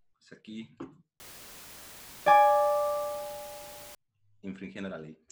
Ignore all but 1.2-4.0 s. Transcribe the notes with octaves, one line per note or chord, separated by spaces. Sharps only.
D5 G#5 D6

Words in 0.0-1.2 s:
Pues aquí,